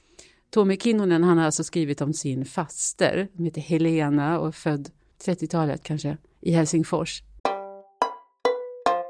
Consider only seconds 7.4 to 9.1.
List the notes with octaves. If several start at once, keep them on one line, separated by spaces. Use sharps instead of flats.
G3
B5
B4
F3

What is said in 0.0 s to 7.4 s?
Tommy Kinnunen han har alltså skrivit om sin faster, som heter Helena och är född 30-talet kanske, i Helsingfors,